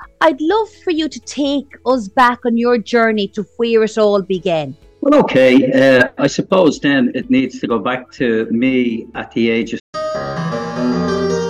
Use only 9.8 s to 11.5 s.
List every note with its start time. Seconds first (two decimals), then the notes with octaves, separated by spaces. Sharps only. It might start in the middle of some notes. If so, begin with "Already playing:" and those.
9.94 D#4
10.15 C#2
10.36 E3
10.52 A#2
10.76 B2
10.92 F2
11.08 G4
11.30 A#4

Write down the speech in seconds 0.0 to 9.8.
I'd love for you to take us back on your journey to where it all began. Well, okay. Uh, I suppose then it needs to go back to me at the age of